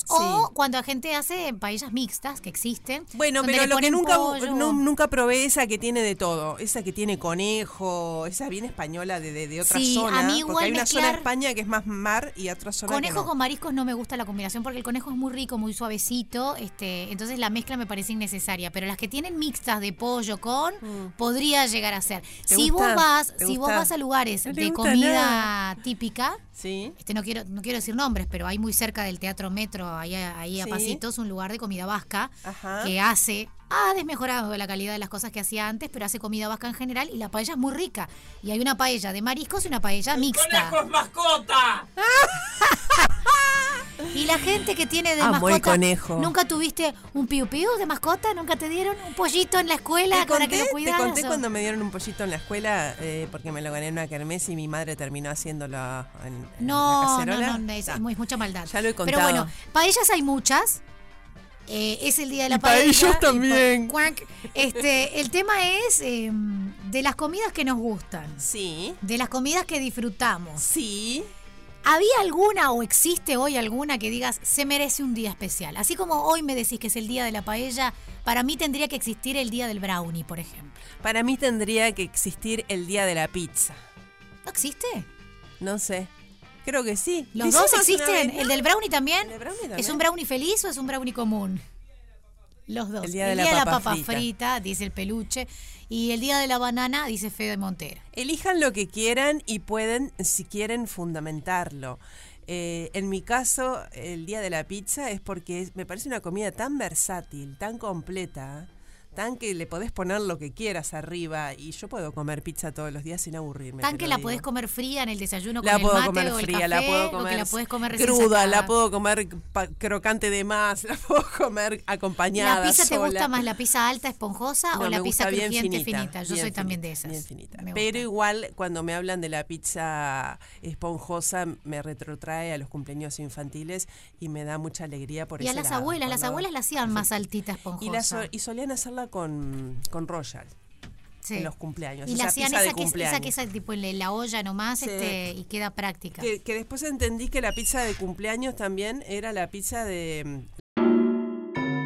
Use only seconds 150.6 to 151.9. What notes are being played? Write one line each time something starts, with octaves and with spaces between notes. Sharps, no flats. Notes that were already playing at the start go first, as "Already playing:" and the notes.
G#3 A#3 D#4 F4 F#4
D3 C4 B5 A6 C#7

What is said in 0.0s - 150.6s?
sí. O cuando la gente hace paellas mixtas, que existen. Bueno, pero lo que nunca, nu- nunca probé esa que tiene de todo. Esa que tiene conejo, esa bien española de, de, de otra Sí, zona. a mí porque igual hay una zona de España que es más mar y otra zona que Conejo no. con mariscos no me gusta la combinación porque el conejo es muy rico, muy suavecito, este, entonces la mezcla me parece innecesaria. Pero las que tienen mixtas de pollo con podría llegar a ser. Mm. ¿Te Si gusta? vos vas, ¿Te si vos vas a lugares No le de comida nada. típica, Sí. este no quiero, no quiero decir nombres, pero hay muy cerca del Teatro Metro, ahí, a- ahí a Sí. pasitos, un lugar de comida vasca Ajá. que hace, ha desmejorado la calidad de las cosas que hacía antes, pero hace comida vasca en general y la paella es muy rica. Y hay una paella de mariscos y una paella mixta. ¡Conejo es mascota! Y la gente que tiene de Amo el mascota. conejo. ¿Nunca tuviste un piu piu de mascota? ¿Nunca te dieron un pollito en la escuela Te para que conté, lo te cuidaras? conté o- cuando me dieron un pollito en la escuela eh, porque me lo gané en una kermés y mi madre terminó haciéndolo en, en No, la no, cacerola. no, es, Ya. es muy- mucha maldad. Ya lo he Pero contado. bueno, paellas hay muchas. Eh, es el día de la Y paella. paellas y también. Este, el tema es eh, de las comidas que nos gustan, Sí, de las comidas que disfrutamos. sí. ¿Había alguna o existe hoy alguna que digas se merece un día especial? Así como hoy me decís que es el día de la paella, para mí tendría que existir el día del brownie, por ejemplo. Para mí tendría que existir el día de la pizza. ¿No existe? No sé. Creo que sí. ¿Los ¿Lo dos existen? ¿El del brownie también? ¿El del brownie ¿Es también? un brownie feliz o es un brownie común? Los dos. El día de la papa frita. frita, dice el peluche. Y el día de la banana, dice Fede Montero. Elijan lo que quieran y pueden, si quieren, fundamentarlo. Eh, en mi caso, el día de la pizza es porque me parece una comida tan versátil, tan completa, tan que le podés poner lo que quieras arriba y yo puedo comer pizza todos los días sin aburrirme. Tan te que lo la digo. podés comer fría en el desayuno con La el puedo mate comer o el fría, café, la puedo comer que la podés comer cruda, la puedo comer crocante de más, la puedo comer acompañada. ¿La pizza te sola. gusta más la pizza alta, esponjosa No, o la pizza crujiente finita, finita? Yo soy también de esas. bien finita. Me Pero igual, cuando me hablan de la pizza esponjosa, me retrotrae a los cumpleaños infantiles y me da mucha alegría por Y a ese las lado, abuelas, las abuelas la hacían más altita esponjosa. y, la so- y solían hacerla con, con Royal Sí. en los cumpleaños. Y esa la hacían pizza de esa que, es- esa cumpleaños. que es tipo en la olla nomás Sí. este, y queda práctica. Que, que después entendí que la pizza de cumpleaños también era la pizza de mm,